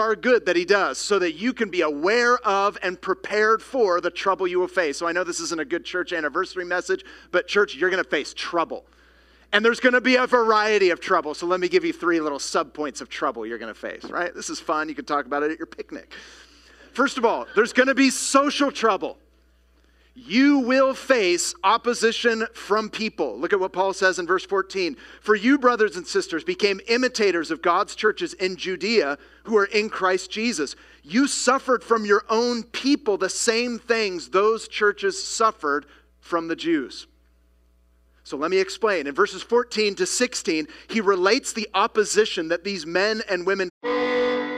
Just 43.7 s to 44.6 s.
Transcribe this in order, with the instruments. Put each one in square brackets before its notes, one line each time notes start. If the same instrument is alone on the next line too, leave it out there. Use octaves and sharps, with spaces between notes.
[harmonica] D3 B3 B4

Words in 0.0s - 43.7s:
our good that he does, so that you can be aware of and prepared for the trouble you will face. So I know this isn't a good church anniversary message, but church, you're going to face trouble. And there's going to be a variety of trouble. So let me give you three little subpoints of trouble you're going to face, right? This is fun. You can talk about it at your picnic. First of all, there's going to be social trouble. You will face opposition from people. Look at what Paul says in verse 14. For you, brothers and sisters, became imitators of God's churches in Judea who are in Christ Jesus. You suffered from your own people the same things those churches suffered from the Jews. So let me explain. In verses 14 to 16, he relates the opposition that these men and women